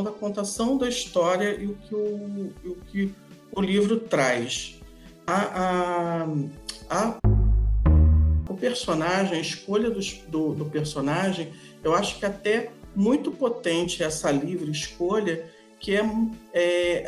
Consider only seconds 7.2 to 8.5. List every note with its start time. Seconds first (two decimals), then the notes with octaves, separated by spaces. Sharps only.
7.24 G#1
7.86 D#2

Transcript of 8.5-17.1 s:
o personagem, a escolha do, do, do personagem, eu acho que até muito potente essa livre escolha, que é, é